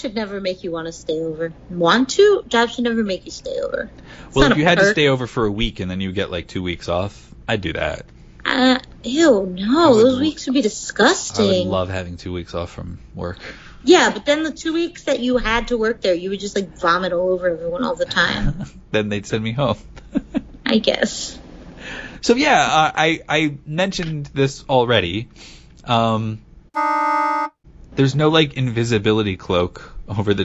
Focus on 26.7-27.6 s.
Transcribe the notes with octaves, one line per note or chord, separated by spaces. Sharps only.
D4 D#4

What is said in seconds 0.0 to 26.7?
should never make you want to stay over. Want to? Jobs should never make you stay over. It's Well, if you had to stay over for a week and then you get like two weeks off, I'd do that. Uh, ew, no, would those weeks would be disgusting. I would love having two weeks off from work. yeah, but then the two weeks that you had to work there, you would just like vomit all over everyone all the time. then they'd send me home. I guess. So yeah, uh, I I mentioned this already. Um,